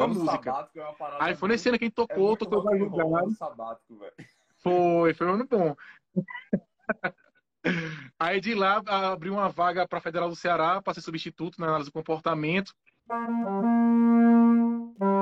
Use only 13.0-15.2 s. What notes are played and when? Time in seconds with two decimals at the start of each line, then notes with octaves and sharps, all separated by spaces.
13.10 A#3
13.27 A#3
13.44 G3
13.62 A#3
15.01 G3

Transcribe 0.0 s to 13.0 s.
ano música. Sabático é uma parada Aí foi nesse ano que a gente tocou, é tocou. Sabático, velho. Foi, foi um ano bom. Aí de lá abriu uma vaga para Federal do Ceará para ser substituto na análise do comportamento.